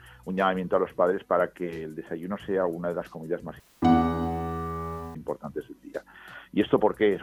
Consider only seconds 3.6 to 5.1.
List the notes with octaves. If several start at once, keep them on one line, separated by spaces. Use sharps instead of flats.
E2 F#5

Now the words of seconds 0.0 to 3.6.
un llamamiento a los padres para que el desayuno sea una de las comidas más